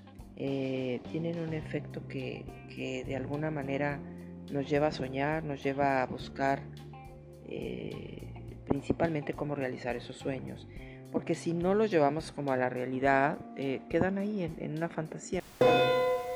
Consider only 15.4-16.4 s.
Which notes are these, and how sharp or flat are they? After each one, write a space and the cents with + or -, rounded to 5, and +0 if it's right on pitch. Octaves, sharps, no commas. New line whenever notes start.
B4 +40 F5 +40